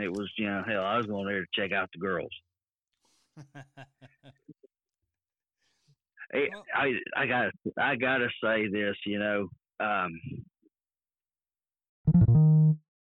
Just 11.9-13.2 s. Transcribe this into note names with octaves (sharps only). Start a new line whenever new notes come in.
D#3
F3
A2
A#2
D#3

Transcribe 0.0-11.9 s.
It was, you know, hell, I was going there to check out the girls. It, I I got I gotta say this, you know, um,